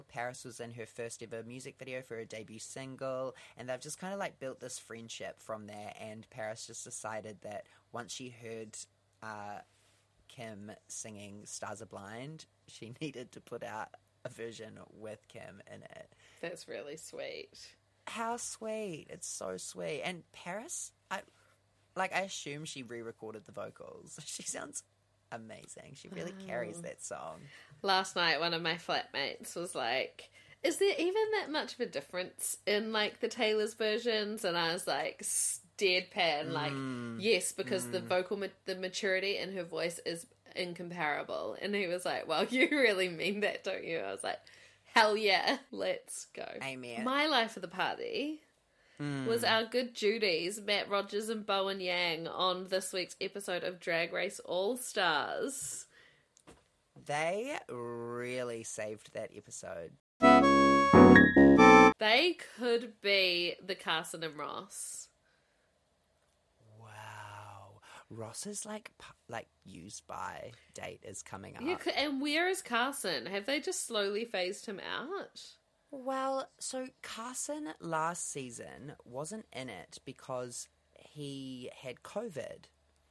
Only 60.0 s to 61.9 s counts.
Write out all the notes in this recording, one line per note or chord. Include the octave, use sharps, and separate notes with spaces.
C#2 B3 E5
C#5
D1 F#2 F#3 B3
G#6 A#6
C#2
B1 C4 A4 D6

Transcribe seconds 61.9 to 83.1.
They could be the Carson and Ross. Wow. Ross's like like used by date is coming up. Yeah, and where is Carson? Have they just slowly phased him out? Well, so Carson last season wasn't in it because he had COVID.